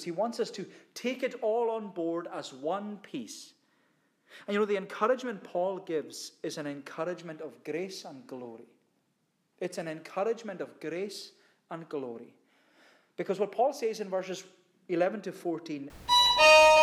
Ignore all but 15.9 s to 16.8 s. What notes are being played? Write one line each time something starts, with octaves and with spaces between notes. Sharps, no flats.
B5
D#5 A#5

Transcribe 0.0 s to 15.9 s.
He wants us to take it all on board as one piece. And you know, the encouragement Paul gives is an encouragement of grace and glory. It's an encouragement of grace and glory. Because what Paul says in verses 11 to 14